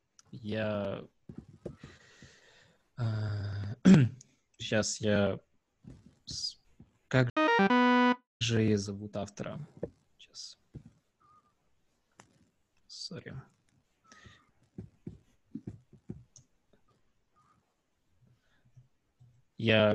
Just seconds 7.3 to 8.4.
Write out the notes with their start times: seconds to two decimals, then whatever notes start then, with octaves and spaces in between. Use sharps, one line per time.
7.37 D#4
7.48 A#4
7.59 G3
7.70 B3